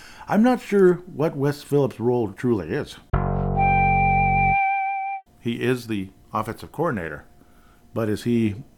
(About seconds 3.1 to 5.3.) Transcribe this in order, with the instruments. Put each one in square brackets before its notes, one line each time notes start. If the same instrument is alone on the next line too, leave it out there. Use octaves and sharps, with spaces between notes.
[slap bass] F#1
[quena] G5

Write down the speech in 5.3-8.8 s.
He is the offensive coordinator, but is he,